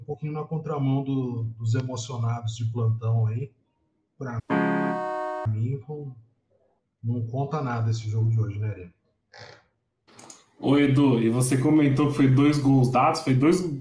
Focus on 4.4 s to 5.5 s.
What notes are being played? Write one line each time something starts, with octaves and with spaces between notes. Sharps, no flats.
C#3 F3 G#3 D#4 F#4